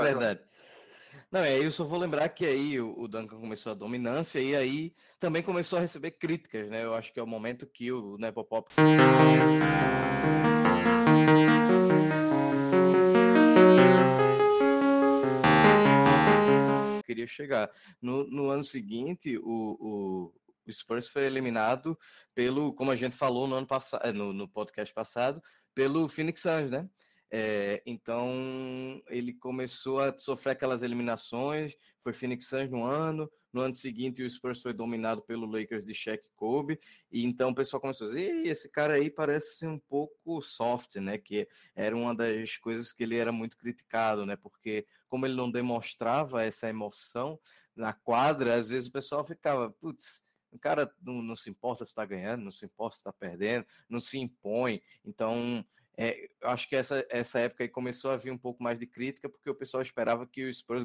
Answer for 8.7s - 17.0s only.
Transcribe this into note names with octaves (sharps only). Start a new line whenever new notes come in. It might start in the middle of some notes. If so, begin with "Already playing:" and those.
D#3
C3
D#3
D#3
C#2
C3
C#2
D#3
A#3
F2
A#3
D#3
D#3
A#3
F#3
D#3
D#4
C#3
C#3
F#3
F#3
A#3
D#4
F#3
C3
C3
G#4
G#4
C#4
C#4
G#4
C3
D#2
G#3
C#3
D#2
G#3
C#3
G#3